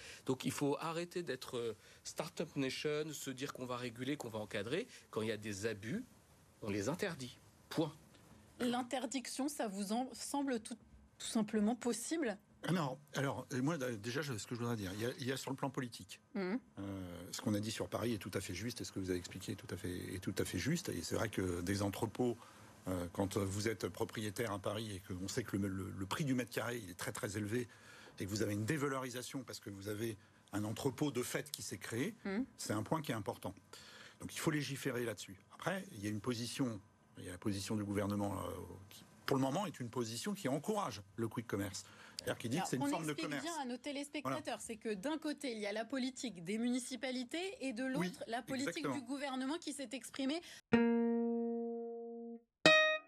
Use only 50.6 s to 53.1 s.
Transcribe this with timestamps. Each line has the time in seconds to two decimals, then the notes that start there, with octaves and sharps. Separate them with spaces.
50.73 A#3
52.66 D#5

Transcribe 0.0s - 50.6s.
Donc il faut arrêter d'être euh, Startup Nation, se dire qu'on va réguler, qu'on va encadrer. Quand il y a des abus, on les interdit. Point. L'interdiction, ça vous semble tout, simplement possible? Non, alors moi déjà ce que je voudrais dire, il y a, sur le plan politique, mmh. euh, ce qu'on a dit sur Paris est tout à fait juste, et ce que vous avez expliqué est tout à fait, est tout à fait juste, et c'est vrai que des entrepôts, euh, quand vous êtes propriétaire à Paris et qu'on sait que le, prix du mètre carré il est très très élevé, et que vous avez une dévalorisation parce que vous avez un entrepôt de fait qui s'est créé, mmh. c'est un point qui est important. Donc il faut légiférer là-dessus. Après, il y a une position il y a la position du gouvernement euh, qui, pour le moment, est une position qui encourage le quick commerce. C'est-à-dire qui dit que c'est une forme de commerce. On bien à nos téléspectateurs, c'est que d'un côté, il y a la politique des municipalités et de l'autre, la politique du gouvernement qui s'est exprimée